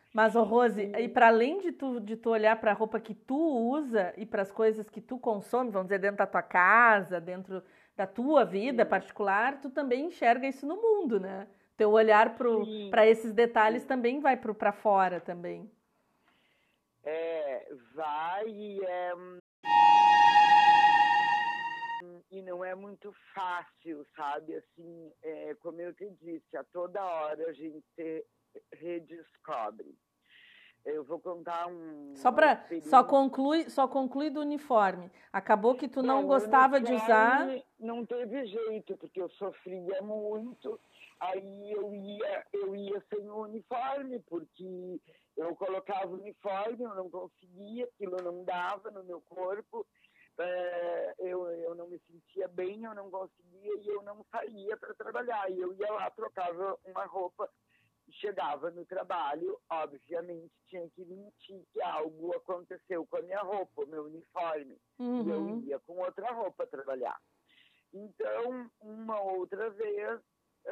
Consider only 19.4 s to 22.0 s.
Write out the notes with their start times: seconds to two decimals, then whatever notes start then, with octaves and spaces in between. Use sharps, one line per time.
19.67 G#5 A#5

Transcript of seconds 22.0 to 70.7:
e não é muito fácil, sabe? Assim, é, como eu te disse, a toda hora a gente redescobre. Eu vou contar um. Só para só conclui só conclui do uniforme. Acabou que tu não, não gostava de usar. Não teve jeito porque eu sofria muito. Aí eu ia eu ia sem o uniforme porque eu colocava o uniforme, eu não conseguia, aquilo não dava no meu corpo. É, eu, eu não me sentia bem, eu não conseguia e eu não saía para trabalhar. E eu ia lá, trocava uma roupa chegava no trabalho, obviamente tinha que mentir que algo aconteceu com a minha roupa, o meu uniforme. Uhum. E eu uhum. ia com outra roupa trabalhar. Então, uma outra vez